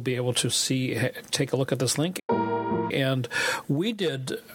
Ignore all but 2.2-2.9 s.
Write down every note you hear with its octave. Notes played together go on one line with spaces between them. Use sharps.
A2 G3 A#3 A#4
A2 F3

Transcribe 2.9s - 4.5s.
And we did